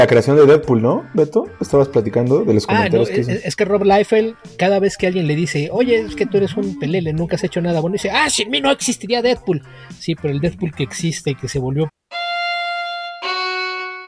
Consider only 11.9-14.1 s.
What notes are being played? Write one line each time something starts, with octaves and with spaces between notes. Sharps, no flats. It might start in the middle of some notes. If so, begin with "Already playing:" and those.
F5
F#4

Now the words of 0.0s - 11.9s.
la creación de Deadpool, ¿no? Beto, estabas platicando de los Ah, no, comentarios que es, hizo. es que Rob Liefeld, cada vez que alguien le dice, oye, es que tú eres un pelele, nunca has hecho nada bueno, dice, ah, sin mí no existiría Deadpool. Sí, pero el Deadpool que existe y que se volvió